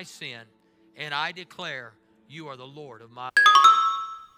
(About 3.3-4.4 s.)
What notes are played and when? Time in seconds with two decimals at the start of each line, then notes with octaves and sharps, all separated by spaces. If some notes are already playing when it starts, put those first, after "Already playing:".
3.37 G#6
3.46 D#6
3.55 C#6
3.64 E6